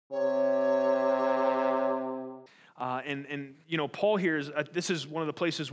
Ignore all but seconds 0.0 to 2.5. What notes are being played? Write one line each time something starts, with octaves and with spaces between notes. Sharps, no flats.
C3 C#5